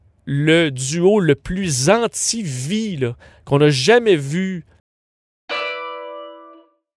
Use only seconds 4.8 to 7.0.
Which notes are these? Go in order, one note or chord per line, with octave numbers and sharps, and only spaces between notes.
E4 B4 D5 E6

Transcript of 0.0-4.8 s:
le duo le plus anti-vie qu'on a jamais vu